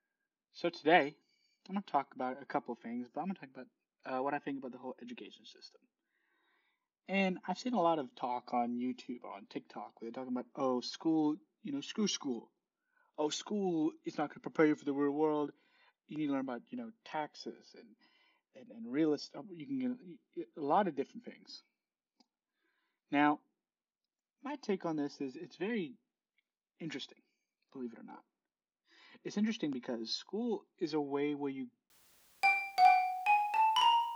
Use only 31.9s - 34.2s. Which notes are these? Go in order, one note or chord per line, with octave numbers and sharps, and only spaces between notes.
G5
F#5
G5
G#5
A5
B5
A#5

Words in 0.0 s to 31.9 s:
So today, I'm going to talk about a couple things, but I'm going to talk about uh, what I think about the whole education system. And I've seen a lot of talk on YouTube, on TikTok, where they're talking about, oh, school, you know, screw school. Oh, school is not going to prepare you for the real world. You need to learn about, you know, taxes and and, and real estate. You can get a lot of different things. Now, my take on this is it's very interesting, believe it or not. It's interesting because school is a way where you